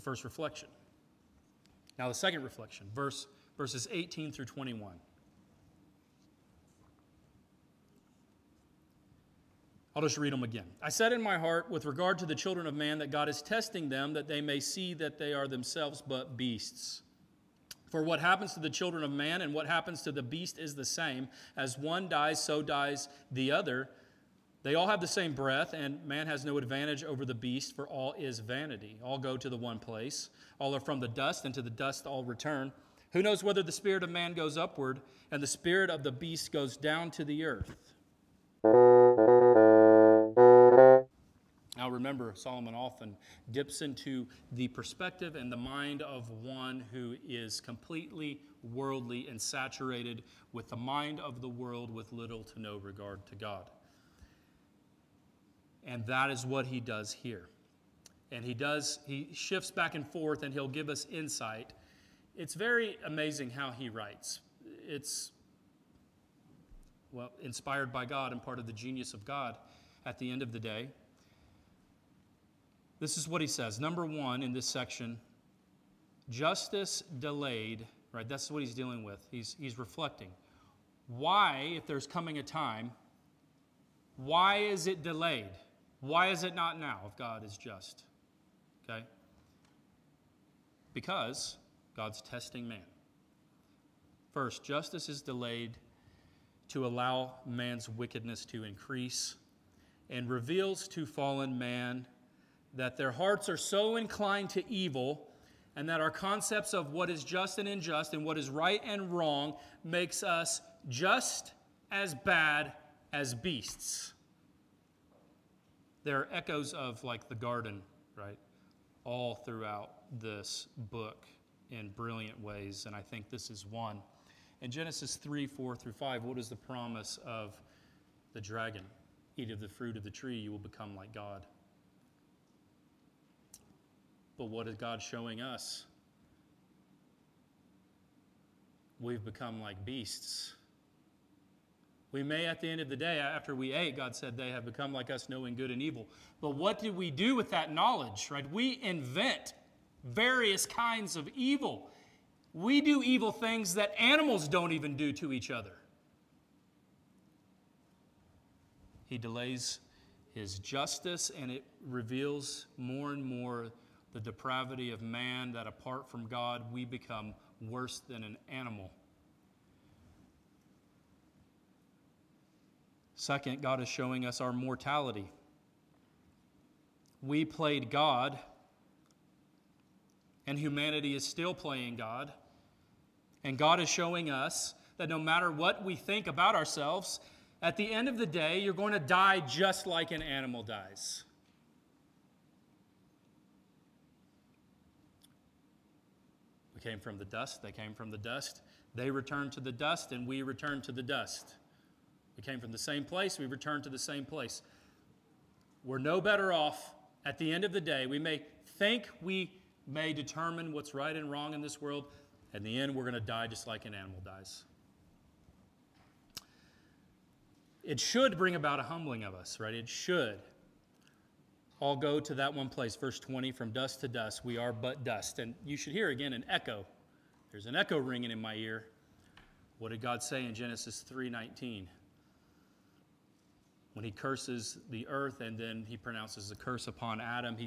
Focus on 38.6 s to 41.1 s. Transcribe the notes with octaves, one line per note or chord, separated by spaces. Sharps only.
A2
B2
A2
B2
B2
A2
B2
B2
C3